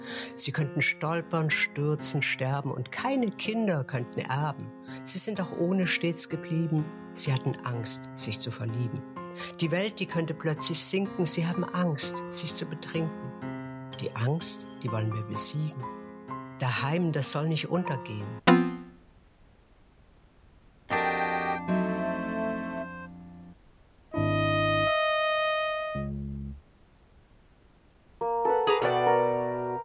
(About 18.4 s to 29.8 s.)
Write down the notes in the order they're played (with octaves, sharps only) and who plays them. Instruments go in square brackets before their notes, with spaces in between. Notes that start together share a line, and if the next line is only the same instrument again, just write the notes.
[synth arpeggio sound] F3 B3 C4 F4
[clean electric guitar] F2 D4 [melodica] F#4 G4 D#5 [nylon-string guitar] A4 A#4 [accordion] G5
[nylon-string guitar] F#3 C4 D#4 [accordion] A3 [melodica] C5
[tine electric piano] G#1 D4 E4 [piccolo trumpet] D#5
[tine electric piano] E5
C#2
[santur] A#3
A4 B4 F#5
[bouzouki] G#4 B4 A#5 [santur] D6
[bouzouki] B2 F#4 D5 [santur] B4 E5 G5
[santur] A#4